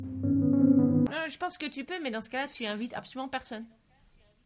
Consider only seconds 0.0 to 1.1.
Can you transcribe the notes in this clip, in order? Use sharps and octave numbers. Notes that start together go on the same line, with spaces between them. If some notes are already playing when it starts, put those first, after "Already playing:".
Already playing: G2 C4
G#2 D#3 B3 C#4
B3
C#4
C4
G#2 D#3 B3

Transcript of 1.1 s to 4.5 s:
Non, je pense que tu peux, mais dans ce cas-là, tu invites absolument personne.